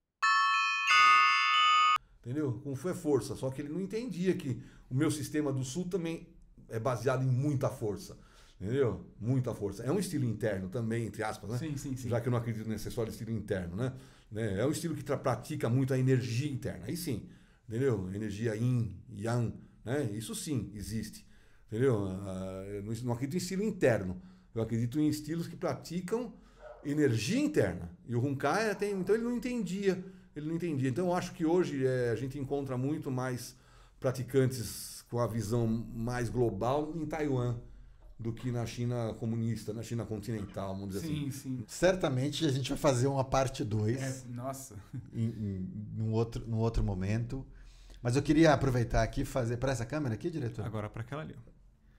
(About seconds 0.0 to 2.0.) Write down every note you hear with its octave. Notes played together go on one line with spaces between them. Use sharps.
C#6 E6 A6
D#7
D#6 F#6 C7 C#7 E7 F7
F#7